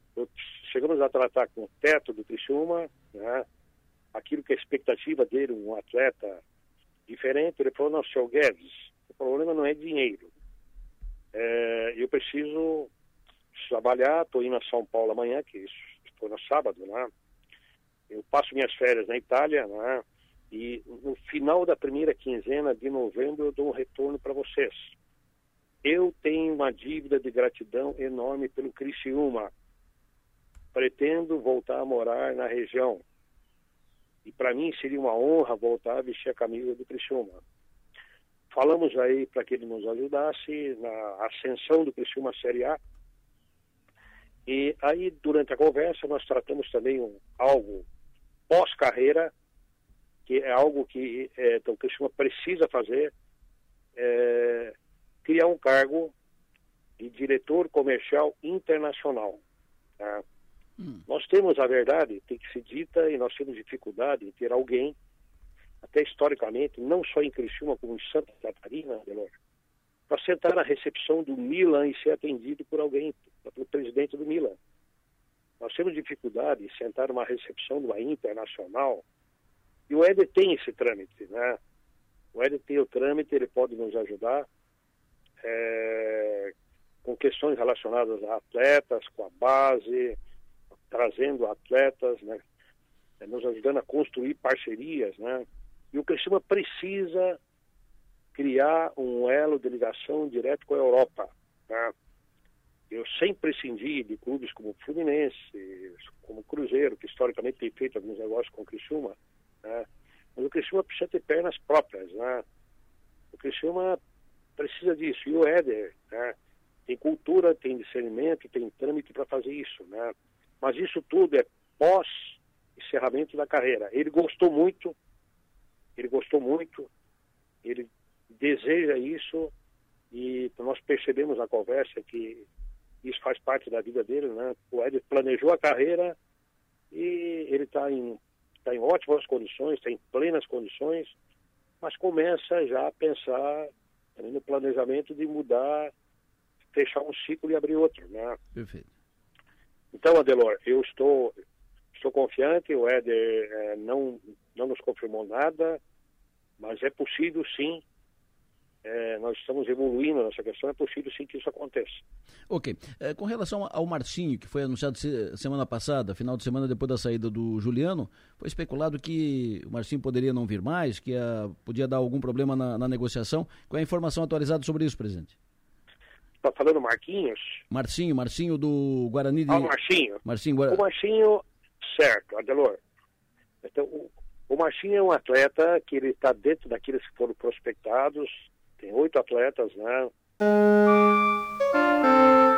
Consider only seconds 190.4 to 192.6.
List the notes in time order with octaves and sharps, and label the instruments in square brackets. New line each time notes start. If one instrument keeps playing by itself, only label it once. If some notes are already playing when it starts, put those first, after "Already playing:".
[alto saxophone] G#3
[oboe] D6
[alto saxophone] C#5
[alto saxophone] D4 [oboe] F4
[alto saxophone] C4 [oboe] A4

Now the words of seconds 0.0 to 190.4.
chegamos a tratar com o teto do Criciúma, né, aquilo que é a expectativa dele, um atleta diferente, ele falou, não, senhor Guedes, o problema não é dinheiro. É, eu preciso trabalhar, estou indo a São Paulo amanhã, que foi no sábado, né? Eu passo minhas férias na Itália, né? E no final da primeira quinzena de novembro eu dou um retorno para vocês. Eu tenho uma dívida de gratidão enorme pelo Criciúma pretendo voltar a morar na região. E para mim seria uma honra voltar a vestir a camisa do Criciúma. Falamos aí para que ele nos ajudasse na ascensão do Criciúma Série A. E aí, durante a conversa, nós tratamos também um, algo pós-carreira, que é algo que é, então, o Criciúma precisa fazer, é, criar um cargo de diretor comercial internacional. Tá? Nós temos, a verdade, tem que ser dita, e nós temos dificuldade em ter alguém, até historicamente, não só em Criciúma, como em Santa Catarina, para sentar na recepção do Milan e ser atendido por alguém, pelo presidente do Milan. Nós temos dificuldade em sentar numa recepção de uma internacional, e o Éder tem esse trâmite, né? O Éder tem o trâmite, ele pode nos ajudar é, com questões relacionadas a atletas, com a base, trazendo atletas, né, é, nos ajudando a construir parcerias, né, e o Criciúma precisa criar um elo de ligação direto com a Europa, né? Eu sempre prescindi de clubes como o Fluminense, como o Cruzeiro, que historicamente tem feito alguns negócios com o Criciúma, né? Mas o Criciúma precisa ter pernas próprias, né? O Criciúma precisa disso. E o Éder, né? Tem cultura, tem discernimento, tem trâmite para fazer isso, né? Mas isso tudo é pós encerramento da carreira. Ele gostou muito, ele gostou muito, ele deseja isso e nós percebemos na conversa que isso faz parte da vida dele, né? O Ed planejou a carreira e ele está em, tá em ótimas condições, está em plenas condições, mas começa já a pensar no planejamento de mudar, fechar um ciclo e abrir outro, né? Perfeito. Então, Adelor, eu estou, estou confiante, o Éder é, não, não nos confirmou nada, mas é possível sim é, nós estamos evoluindo nessa questão, é possível sim que isso aconteça. Ok. É, com relação ao Marcinho, que foi anunciado se, semana passada, final de semana depois da saída do Juliano, foi especulado que o Marcinho poderia não vir mais, que a, podia dar algum problema na, na, negociação. Qual é a informação atualizada sobre isso, presidente? Está falando Marquinhos? Marcinho, Marcinho do Guarani de... Ah, Marcinho. Marcinho, Guarani. O Marcinho, certo, Adelor. Então, o, o Marcinho é um atleta que ele está dentro daqueles que foram prospectados, tem oito atletas, né,